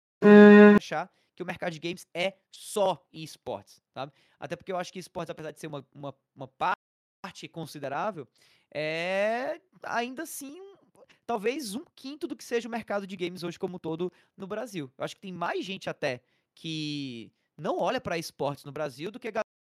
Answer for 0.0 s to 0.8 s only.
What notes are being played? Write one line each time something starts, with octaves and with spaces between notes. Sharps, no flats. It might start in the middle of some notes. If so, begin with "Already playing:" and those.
G#3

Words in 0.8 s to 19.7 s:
achar que o mercado de games é só esportes, sabe? Até porque eu acho que esportes, apesar de ser uma, uma, uma parte considerável, é ainda assim talvez um quinto do que seja o mercado de games hoje como todo no Brasil. Eu acho que tem mais gente até que não olha para esportes no Brasil do que a